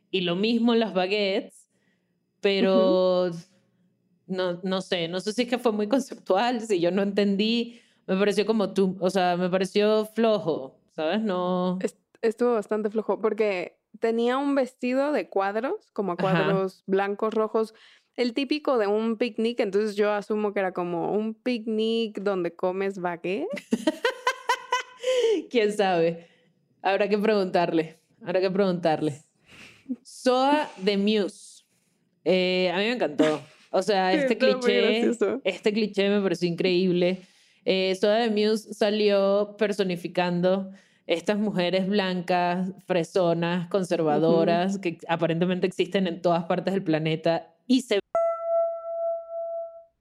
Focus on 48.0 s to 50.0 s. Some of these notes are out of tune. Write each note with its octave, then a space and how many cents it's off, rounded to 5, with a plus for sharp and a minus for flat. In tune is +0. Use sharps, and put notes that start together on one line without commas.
E5 +25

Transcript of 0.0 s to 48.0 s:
Y lo mismo las baguettes, pero no, no sé, no sé si es que fue muy conceptual, si yo no entendí, me pareció como tú, o sea, me pareció flojo, ¿sabes? No. Est- Estuvo bastante flojo porque tenía un vestido de cuadros, como Ajá. cuadros blancos, rojos, el típico de un picnic, entonces yo asumo que era como un picnic donde comes baguette. ¿Quién sabe? Habrá que preguntarle, habrá que preguntarle. Soa de Muse. Eh, a mí me encantó. O sea, este cliché, este cliché me pareció increíble. Eh, Soda de Muse salió personificando estas mujeres blancas, fresonas, conservadoras, que aparentemente existen en todas partes del planeta y se